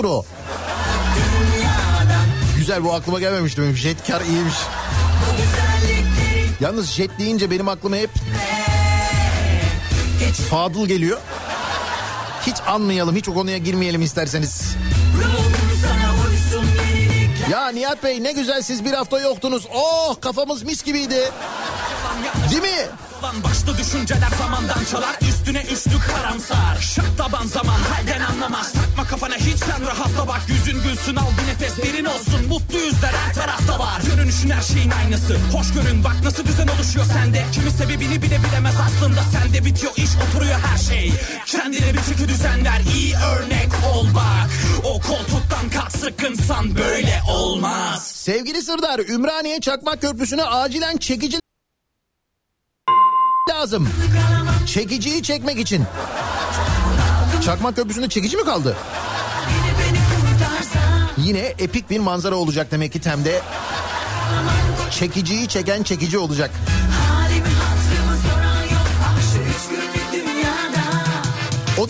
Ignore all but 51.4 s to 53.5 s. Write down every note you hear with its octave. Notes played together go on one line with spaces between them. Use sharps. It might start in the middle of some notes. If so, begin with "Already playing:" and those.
C6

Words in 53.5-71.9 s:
lazım. Çekiciyi çekmek için. Çakmak Köprüsü'nde çekici mi kaldı? Yine epik bir manzara olacak demek ki Tem'de. Çekiciyi çeken çekici olacak. O